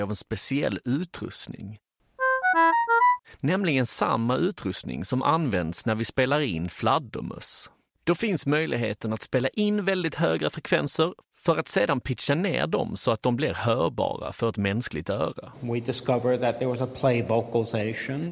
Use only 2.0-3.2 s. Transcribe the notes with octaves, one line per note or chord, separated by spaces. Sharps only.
C5
F#5
E4
A#5
A#4
B5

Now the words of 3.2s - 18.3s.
Nämligen samma utrustning som används när vi spelar in fladdermöss. Då finns möjligheten att spela in väldigt höga frekvenser för att sedan pitcha ner dem så att de blir hörbara för ett mänskligt öra. We discovered that there was a play vocalization.